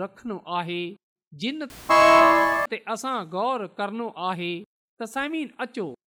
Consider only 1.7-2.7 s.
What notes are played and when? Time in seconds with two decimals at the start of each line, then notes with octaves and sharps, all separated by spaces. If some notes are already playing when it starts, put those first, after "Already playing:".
1.90 E4 D#5 G#5 C6 C#6 E6
2.20 D5